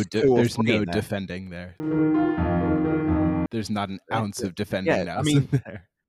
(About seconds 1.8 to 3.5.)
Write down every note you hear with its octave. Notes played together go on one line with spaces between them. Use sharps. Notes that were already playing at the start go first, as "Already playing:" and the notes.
Already playing: D#3
D#3
F4
F2
D#3
D#3
F2